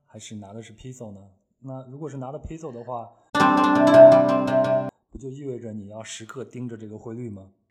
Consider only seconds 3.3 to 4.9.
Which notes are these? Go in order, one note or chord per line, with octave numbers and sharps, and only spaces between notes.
D4
G3 C4
C4
D4
C3
E4
C3
G3
C4
C3
C3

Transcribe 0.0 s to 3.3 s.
还是拿的是 peso 呢？那如果是拿的 peso 的话，